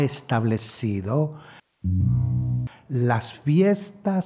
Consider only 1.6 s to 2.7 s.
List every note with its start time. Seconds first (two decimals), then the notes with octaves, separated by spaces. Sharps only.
1.84 F#2
2.00 B1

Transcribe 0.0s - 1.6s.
establecido,